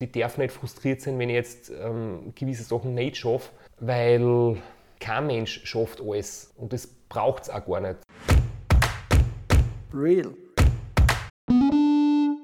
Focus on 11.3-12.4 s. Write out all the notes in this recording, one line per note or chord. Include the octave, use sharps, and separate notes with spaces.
B3
C#4
D4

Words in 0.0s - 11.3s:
Ich darf nicht frustriert sein, wenn ich jetzt ähm, gewisse Sachen nicht schaffe, weil kein Mensch schafft alles und das braucht es auch gar nicht. Real